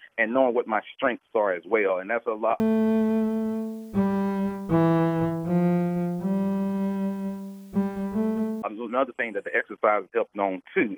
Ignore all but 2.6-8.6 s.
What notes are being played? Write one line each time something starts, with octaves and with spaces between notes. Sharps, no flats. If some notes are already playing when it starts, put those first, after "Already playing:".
Already playing: A3
G3
E3
F3
G3
G3
A3